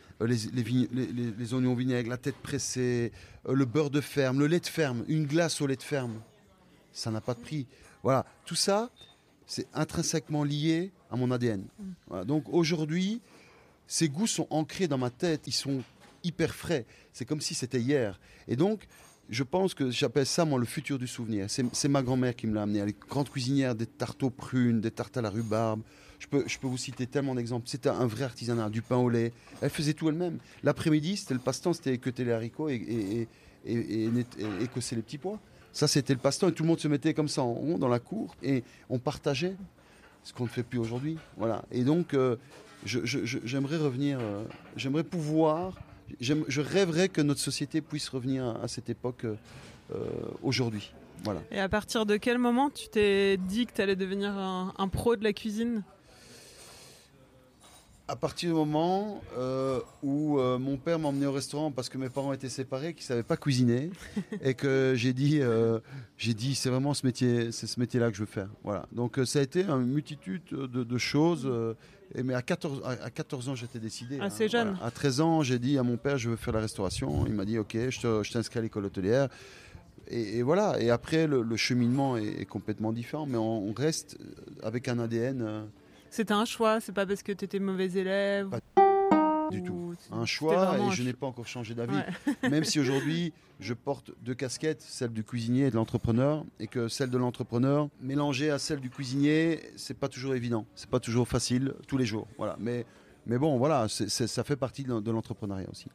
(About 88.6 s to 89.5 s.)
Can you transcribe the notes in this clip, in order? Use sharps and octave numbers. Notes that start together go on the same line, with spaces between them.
G4
D#4 A#5